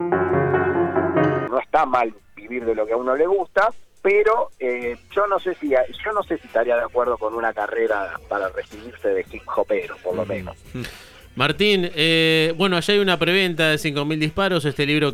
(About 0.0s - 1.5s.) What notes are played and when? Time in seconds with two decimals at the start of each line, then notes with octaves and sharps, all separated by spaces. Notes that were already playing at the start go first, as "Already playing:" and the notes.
Already playing: F3
0.12 F#2 F#4
0.33 C#3
0.54 F#2 F#4
0.75 F3 F4
0.96 F#2 E4
1.16 C#3 D#4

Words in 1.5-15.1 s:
no está mal vivir de lo que a uno le gusta, pero eh, yo no sé si yo no sé si estaría de acuerdo con una carrera para recibirse de hip hopero, por lo menos. Martín, eh, bueno, allá hay una preventa de 5.000 disparos, este libro